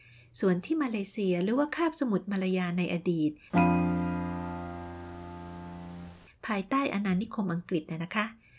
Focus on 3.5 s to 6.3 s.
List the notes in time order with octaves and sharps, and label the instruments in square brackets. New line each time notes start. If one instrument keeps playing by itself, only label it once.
[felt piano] F2 F3 D4 F5 B5 D#7